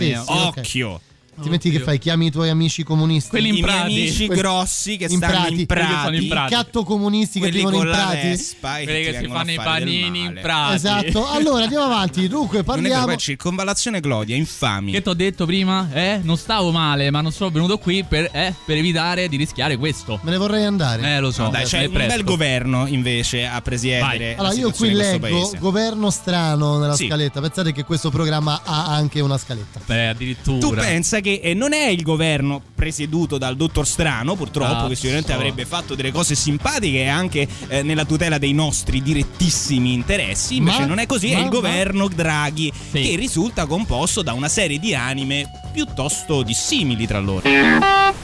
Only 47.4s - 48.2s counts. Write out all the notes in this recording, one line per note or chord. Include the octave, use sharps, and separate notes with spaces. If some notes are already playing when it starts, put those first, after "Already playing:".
C#3
D#2
G4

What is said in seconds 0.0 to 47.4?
sì, sì, ok. Occhio. Ti metti che fai? Chiami i tuoi amici comunisti? Quelli in I Prati. amici grossi che in stanno Prati. in che Prati. I catto comunisti che quelli vivono con in Prati? Vespa e Quelli ti che si fanno i panini in. Prati. Esatto. Allora andiamo avanti. Dunque Non è vero, parliamo. poi circonvallazione Glodia, infami. Che ti ho detto prima? Eh? Non stavo male, ma non sono venuto qui per, eh, per evitare di rischiare questo. Me ne vorrei andare. Eh, lo so. No, dai, c'è è un bel governo invece a presiedere. Allora, la io qui leggo governo strano nella Sì. scaletta. Pensate che questo programma ha anche una scaletta. Beh, addirittura. Tu pensa che eh, non è il governo presieduto dal dottor Strano, purtroppo, Cazzo. che sicuramente avrebbe fatto delle cose simpatiche anche eh, nella tutela dei nostri direttissimi interessi. Invece Ma- non è così, è ma- il governo Draghi, Sì. che risulta composto da una serie di anime piuttosto dissimili tra loro.